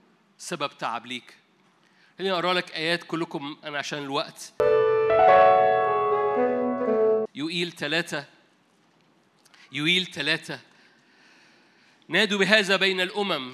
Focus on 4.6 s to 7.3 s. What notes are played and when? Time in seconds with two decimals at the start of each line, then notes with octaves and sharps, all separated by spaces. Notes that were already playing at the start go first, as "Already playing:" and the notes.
Already playing: A4 B4 D5
5.10 E5
5.19 F#5
5.28 C#5 E5
5.86 G#4
6.11 G#4
6.36 B3
6.79 B3
6.87 A3